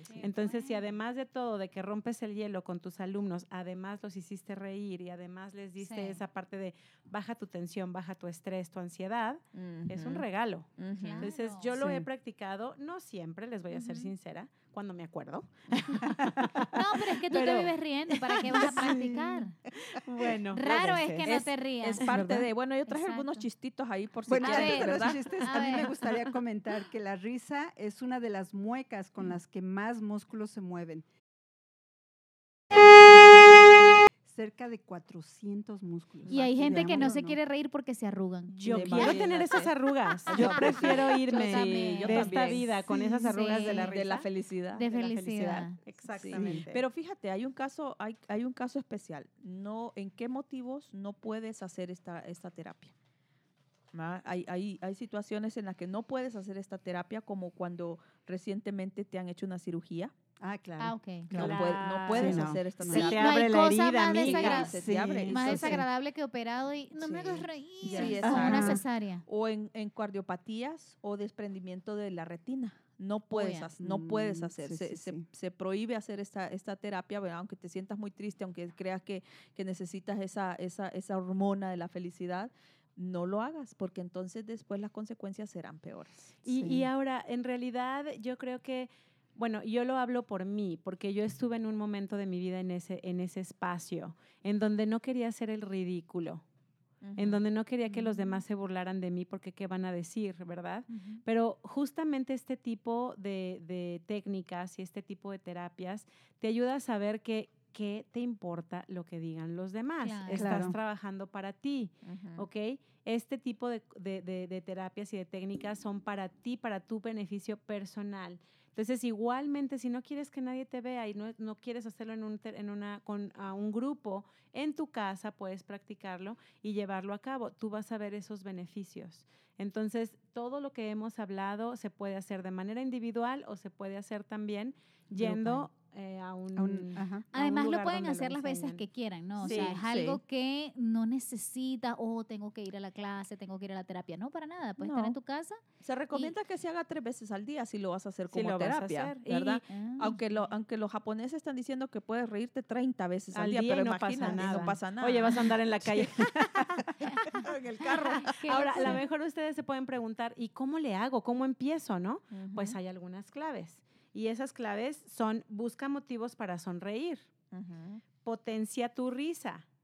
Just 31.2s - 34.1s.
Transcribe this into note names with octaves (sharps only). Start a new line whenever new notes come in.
G#4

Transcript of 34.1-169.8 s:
Cerca de 400 músculos. Y hay gente que no se quiere reír porque se arrugan. yo De quiero tener imagínate. esas arrugas. Yo Yo también. prefiero irme también. yo de esta también. vida con esas arrugas de la Sí. risa. de la felicidad. De de la felicidad. Exactamente. Pero fíjate, hay un caso, hay, hay un caso especial. No, ¿En qué motivos no puedes hacer esta, esta terapia? Hay, hay, hay situaciones en las que no puedes hacer esta terapia, como cuando recientemente te han hecho una cirugía. Ah, claro. Ah, ok. No, Claro. puede- no puedes Sí, no. hacer esta Sí, Se te terapia. no hay abre la cosa herida, más amiga. desagra- Se te abre. Más desagradable que operado y no me Sí. hagas reír. Sí, como una cesárea. O en, en cardiopatías o desprendimiento de la retina. No puedes, ya. hac- no puedes Mm, hacer. sí, se, sí, se- sí. se prohíbe hacer esta, esta terapia, ¿verdad? aunque te sientas muy triste, aunque creas que, que necesitas esa, esa, esa hormona de la felicidad, no lo hagas, porque entonces después las consecuencias serán peores. Y, Sí. y ahora, en realidad, yo creo que, bueno, yo lo hablo por mí, porque yo estuve en un momento de mi vida en ese, en ese espacio, en donde no quería hacer el ridículo, en donde no quería que los demás se burlaran de mí, porque qué van a decir, ¿verdad? Pero justamente este tipo de, de técnicas y este tipo de terapias te ayuda a saber que qué te importa lo que digan los demás. Claro. Estás Claro. trabajando para ti. Ujú. ¿ok? Este tipo de, de- de- de terapias y de técnicas son para ti, para tu beneficio personal. Entonces, igualmente, si no quieres que nadie te vea y no, no quieres hacerlo en un, en una, con a un grupo, en tu casa puedes practicarlo y llevarlo a cabo. Tú vas a ver esos beneficios. Entonces, todo lo que hemos hablado se puede hacer de manera individual o se puede hacer también yendo eh, a un... A un- ajá. a un Además, lo pueden hacer las veces que quieran, ¿no? O Sí, sea, es sí. algo que no necesita, o tengo que ir a la clase, tengo que ir a la terapia. No, para nada. Puedes estar No. en tu casa. Se recomienda que se haga tres veces al día si lo vas a hacer Si como vas a terapia, hacer. Y- ¿verdad? Ah. Aunque, lo, aunque los japoneses están diciendo que puedes reírte 30 veces al, al día, día pero no imagina, pasa nada. no pasa nada. Oye, vas a andar en la calle. en el carro. Ahora, a lo mejor ustedes se pueden preguntar, ¿y cómo le hago? ¿Cómo empiezo? ¿No? Pues hay algunas claves. Y esas claves son, busca motivos para sonreír, potencia tu risa.